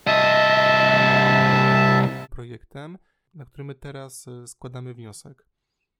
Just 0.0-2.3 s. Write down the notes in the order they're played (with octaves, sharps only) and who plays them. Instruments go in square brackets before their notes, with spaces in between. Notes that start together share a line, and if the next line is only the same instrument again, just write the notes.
[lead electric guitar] C2 D#5 [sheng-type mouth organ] E5 A5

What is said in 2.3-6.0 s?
projektem, na który my teraz e, składamy wniosek.